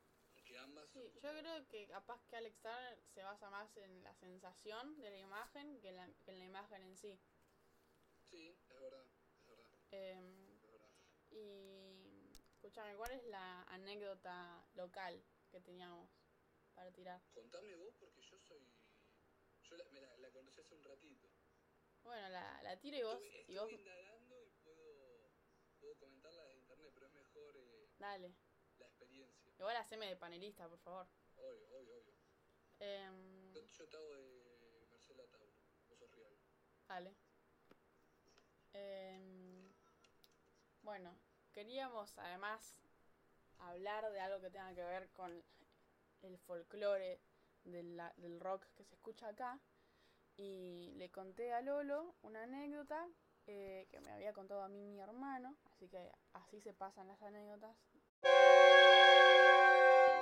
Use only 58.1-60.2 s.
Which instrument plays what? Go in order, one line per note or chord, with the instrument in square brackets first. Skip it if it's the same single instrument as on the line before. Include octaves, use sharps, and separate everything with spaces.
[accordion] F#4 C5 G5 [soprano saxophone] C#5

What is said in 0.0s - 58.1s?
Que ambas son Sí, yo creo que capaz que Alex Turner se basa más en la sensación de la imagen que en la, que en la imagen en sí. Sí, es verdad, es verdad, Em, es verdad. y escúchame, ¿cuál es la anécdota local que teníamos para tirar? Contame vos porque yo soy... Yo la, me la, la conocí hace un ratito. Bueno, la, la tiro y vos, estuve, y vos estuve indagando y puedo, puedo comentarla desde internet, pero es mejor eh, dale. La experiencia. Igual haceme de panelista, por favor. Obvio, obvio, obvio. Em, Yo, yo te hago de Marcela Tauro, vos sos real. Dale. Em, bueno, queríamos además hablar de algo que tenga que ver con el folclore del, del rock que se escucha acá. Y le conté a Lolo una anécdota eh, que me había contado a mí mi hermano. Así que así se pasan las anécdotas